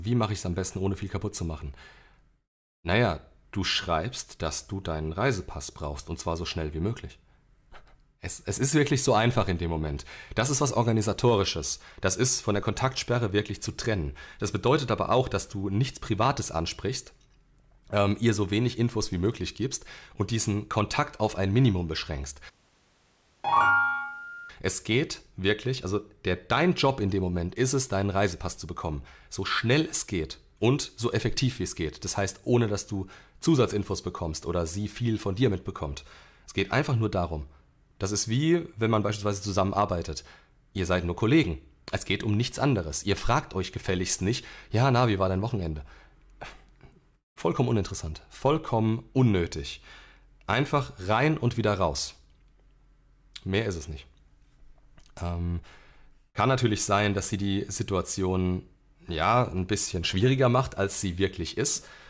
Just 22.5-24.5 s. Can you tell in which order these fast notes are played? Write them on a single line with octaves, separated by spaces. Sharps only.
G#5 A#5 C#6 D6 F6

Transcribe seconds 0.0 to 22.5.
Wie mache ich es am besten, ohne viel kaputt zu machen? Naja, du schreibst, dass du deinen Reisepass brauchst, und zwar so schnell wie möglich. Es, es ist wirklich so einfach in dem Moment. Das ist was Organisatorisches. Das ist von der Kontaktsperre wirklich zu trennen. Das bedeutet aber auch, dass du nichts Privates ansprichst, ähm, ihr so wenig Infos wie möglich gibst und diesen Kontakt auf ein Minimum beschränkst.